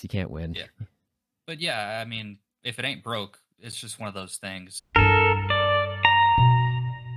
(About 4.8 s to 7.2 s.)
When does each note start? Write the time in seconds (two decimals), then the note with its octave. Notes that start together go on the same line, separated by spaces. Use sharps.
4.96 G2 E4 A4 A#4
5.50 D5
6.05 A#5
6.38 B2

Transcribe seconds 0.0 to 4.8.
You can't win. Yeah. but yeah, I mean, if it ain't broke, it's just one of those things.